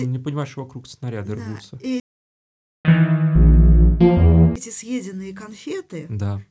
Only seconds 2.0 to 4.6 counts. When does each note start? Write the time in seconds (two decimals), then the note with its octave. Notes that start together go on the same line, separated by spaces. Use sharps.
2.85 D#3 E3
3.35 A#1
4.00 F3 A#3
4.17 E2